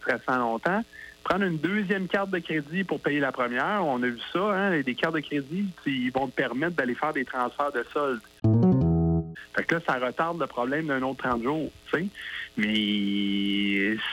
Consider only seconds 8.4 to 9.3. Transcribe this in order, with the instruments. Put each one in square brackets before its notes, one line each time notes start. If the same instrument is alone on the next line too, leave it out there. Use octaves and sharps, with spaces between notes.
[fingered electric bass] A2
A#2
F#3
C3
E2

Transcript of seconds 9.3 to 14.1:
Fait que là, ça retarde le problème d'un autre 30 jours, tu sais. Mais